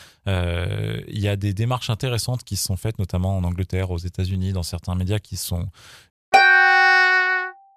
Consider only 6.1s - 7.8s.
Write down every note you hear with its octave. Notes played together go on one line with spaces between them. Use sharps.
F#4 G5